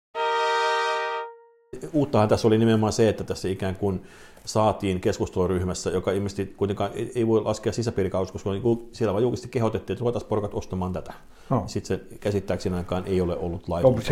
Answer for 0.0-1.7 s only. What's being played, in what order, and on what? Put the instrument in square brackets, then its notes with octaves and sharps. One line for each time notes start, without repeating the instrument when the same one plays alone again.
[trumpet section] G4 D#5 [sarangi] A#4